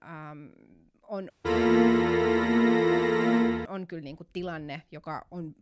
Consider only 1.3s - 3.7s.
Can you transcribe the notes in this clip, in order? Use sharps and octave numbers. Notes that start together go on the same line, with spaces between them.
E2 A#3 F4 A4 B5 A#6